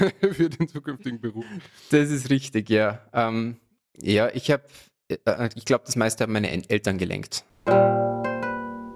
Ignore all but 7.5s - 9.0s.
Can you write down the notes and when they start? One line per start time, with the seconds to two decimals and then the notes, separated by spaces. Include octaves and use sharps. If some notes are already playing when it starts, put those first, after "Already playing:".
7.67 A#2 G3 C5
8.24 C5
8.43 B4